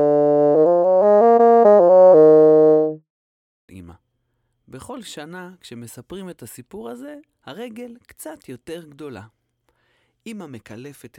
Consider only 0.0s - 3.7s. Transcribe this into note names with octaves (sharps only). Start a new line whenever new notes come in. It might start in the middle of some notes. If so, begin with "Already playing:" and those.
Already playing: D3
D#3
F3
F#3
G#3
A#3
A#3
G#3
F3
F#3
D#3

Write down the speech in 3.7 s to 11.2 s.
אימא. בכל שנה, כשמספרים את הסיפור הזה, הרגל קצת יותר גדולה. אימא מקלפת